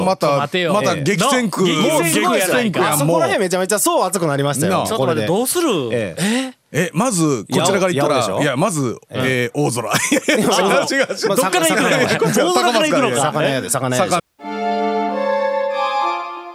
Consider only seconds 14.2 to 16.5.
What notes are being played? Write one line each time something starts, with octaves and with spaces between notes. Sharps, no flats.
G#3 D4 A4 F5
C5 C#5 A5
G#5 A5 C6 D6 D#6
F4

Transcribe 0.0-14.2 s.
またまた激戦区ええもう激戦区やないか。激戦区やあそこら辺めちゃめちゃそう熱くなりましたよ。ちょっと待ってどうする？ええ。え？まずこちらから言ったらいやまずえー大空。違う違うどっから行くの魚屋こっちは大空から行くのか魚屋で魚屋でしょ？